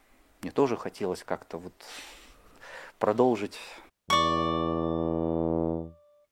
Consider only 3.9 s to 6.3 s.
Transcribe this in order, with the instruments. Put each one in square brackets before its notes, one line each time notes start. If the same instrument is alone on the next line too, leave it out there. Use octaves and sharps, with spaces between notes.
[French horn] E2 [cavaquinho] D5 C#6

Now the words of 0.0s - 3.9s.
мне тоже хотелось как-то вот продолжить